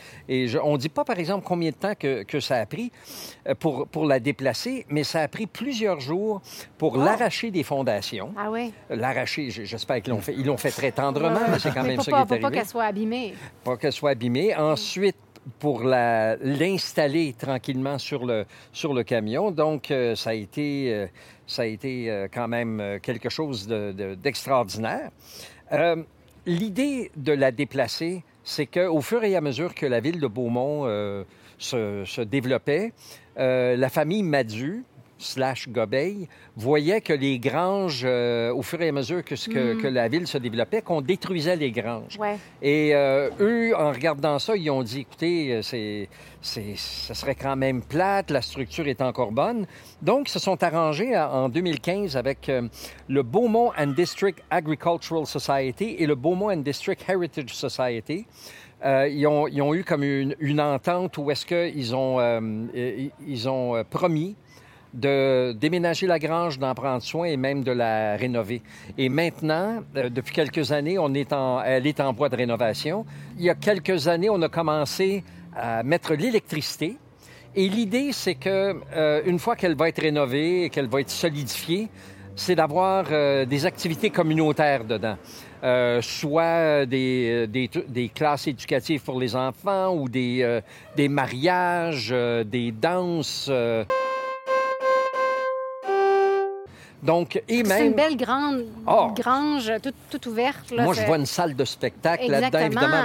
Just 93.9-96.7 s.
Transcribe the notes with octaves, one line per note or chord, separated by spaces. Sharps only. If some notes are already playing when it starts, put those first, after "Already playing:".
Already playing: C5
C5
C5
C5
G4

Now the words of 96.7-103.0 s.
donc, et même... C'est une belle grande oh. grange toute, toute ouverte. Moi, je vois une salle de spectacle là-dedans, évidemment.